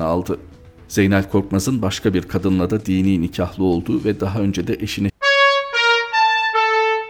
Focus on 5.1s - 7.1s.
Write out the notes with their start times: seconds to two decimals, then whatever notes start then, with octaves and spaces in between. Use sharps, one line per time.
5.23 C#5
5.73 A#4
6.13 A5
6.54 A4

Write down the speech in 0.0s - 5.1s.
aldı. Zeynel Korkmaz'ın başka bir kadınla da dini nikahlı olduğu ve daha önce de eşine